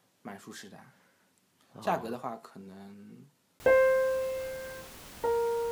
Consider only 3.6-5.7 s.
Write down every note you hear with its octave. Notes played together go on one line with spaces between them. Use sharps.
C5
A#4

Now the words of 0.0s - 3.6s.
蛮舒适的。价格的话，可能